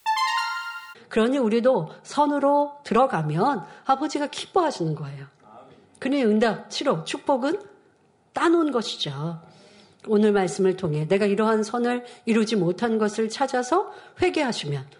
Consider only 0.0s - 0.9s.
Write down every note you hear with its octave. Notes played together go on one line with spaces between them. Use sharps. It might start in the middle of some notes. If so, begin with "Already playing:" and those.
A5
C6
A#5
F6